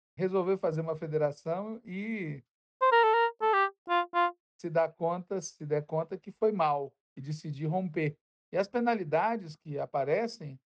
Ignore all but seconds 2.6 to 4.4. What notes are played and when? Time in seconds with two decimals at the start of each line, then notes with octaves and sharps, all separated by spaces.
2.82 C5
2.92 A#4
3.04 A4
3.14 A#4
3.42 A4
3.54 G4
3.89 F4
4.15 F4